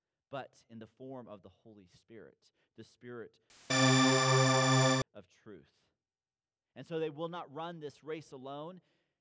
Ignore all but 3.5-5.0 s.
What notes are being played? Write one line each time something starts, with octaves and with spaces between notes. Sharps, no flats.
C3 D6 A6